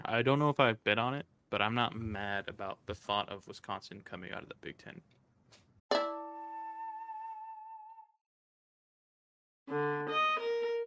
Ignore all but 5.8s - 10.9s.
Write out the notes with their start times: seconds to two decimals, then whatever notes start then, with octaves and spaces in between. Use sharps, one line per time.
5.91 E4 D5 A5
9.70 D3
10.10 D#5
10.41 A#4